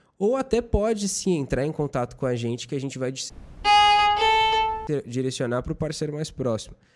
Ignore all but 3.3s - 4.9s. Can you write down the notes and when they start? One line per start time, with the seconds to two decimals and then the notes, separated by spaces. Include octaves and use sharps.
3.65 G#4
4.18 A4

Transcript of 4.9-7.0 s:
direcionar para o parceiro mais próximo.